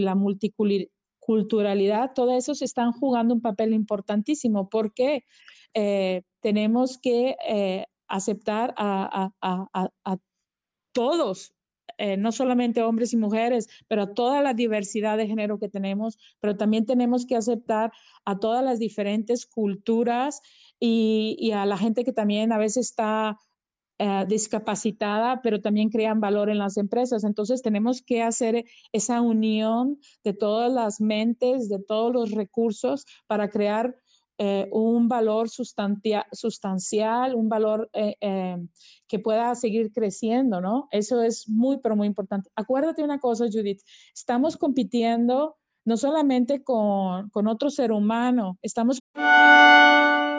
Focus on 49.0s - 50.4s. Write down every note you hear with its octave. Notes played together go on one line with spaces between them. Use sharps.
D4 F#5